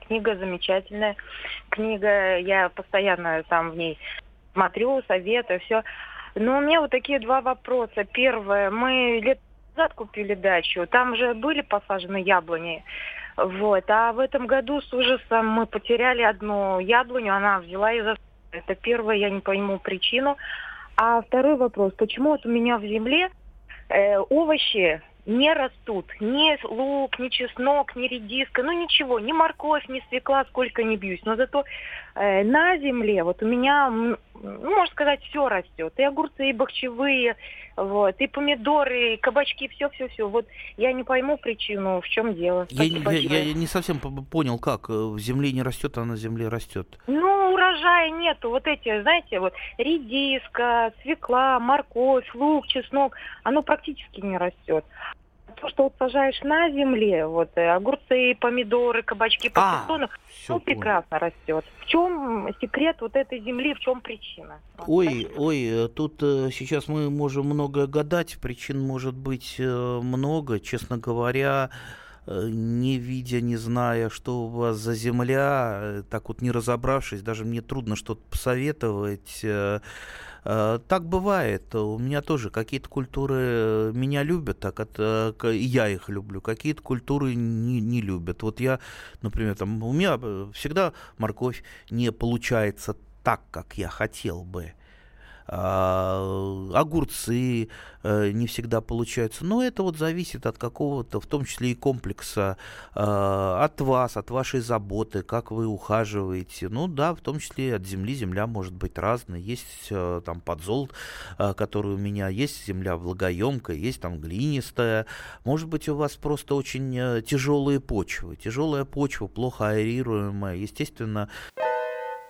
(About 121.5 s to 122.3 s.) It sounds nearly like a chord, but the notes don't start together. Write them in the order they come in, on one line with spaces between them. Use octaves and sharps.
C5 D#5 A5 B4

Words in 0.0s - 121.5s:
книга, замечательная книга. Я постоянно там в ней смотрю, советую, все. Но у меня вот такие два вопроса. Первое, мы лет назад купили дачу, там уже были посажены яблони. Вот. А в этом году с ужасом мы потеряли одну яблоню, она взяла и за... Это первое, я не пойму причину. А второй вопрос, почему вот у меня в земле э, овощи не растут. Ни лук, ни чеснок, ни редиска, ну ничего, ни морковь, ни свекла, сколько не бьюсь. Но зато на земле вот у меня, ну, можно сказать, все растет. И огурцы, и бахчевые, вот, и помидоры, и кабачки, все-все-все. Вот я не пойму причину, в чем дело. Я, я, я не совсем понял, как э, в земле не растет, а на земле растет. Ну, урожая нету. Вот эти, знаете, вот редиска, свекла, морковь, лук, чеснок, оно практически не растет то, что вот сажаешь на земле, вот э, огурцы, помидоры, кабачки по а, ну, прекрасно растет. В чем секрет вот этой земли, в чем причина? Ой, ой, э, тут э, сейчас мы можем много гадать, причин может быть много, честно говоря не видя, не зная, что у вас за земля, так вот не разобравшись, даже мне трудно что-то посоветовать. Э, так бывает. У меня тоже какие-то культуры э, меня любят, так это я их люблю. Какие-то культуры не, не любят. Вот я, например, там у меня э, всегда морковь не получается так, как я хотел бы. А, огурцы э, не всегда получаются. Но это вот зависит от какого-то, в том числе и комплекса, а, от вас, от вашей заботы, как вы ухаживаете. Ну да, в том числе от земли. Земля может быть разной. Есть э, там подзол, э, который у меня, есть земля влагоемкая, есть там глинистая. Может быть, у вас просто очень тяжелые почвы. Тяжелая почва, плохо аэрируемая. Естественно,